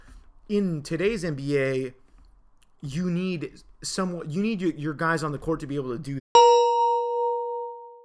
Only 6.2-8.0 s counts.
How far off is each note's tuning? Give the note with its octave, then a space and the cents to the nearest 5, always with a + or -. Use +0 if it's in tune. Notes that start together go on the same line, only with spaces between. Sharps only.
B4 -45 A#5 +0